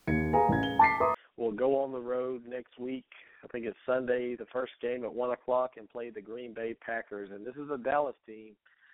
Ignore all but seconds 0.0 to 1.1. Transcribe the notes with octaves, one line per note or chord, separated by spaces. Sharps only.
D#2 G#6 C#7
G#4 B4 F5 G#5 A#5
A1 G#6
G7
A5 D6 A6 B6 C7
B4 E5 A#5 C6 D6 D#6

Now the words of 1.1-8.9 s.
will go on the road next week. I think it's Sunday, the first game at one o'clock, and play the Green Bay Packers. And this is a Dallas team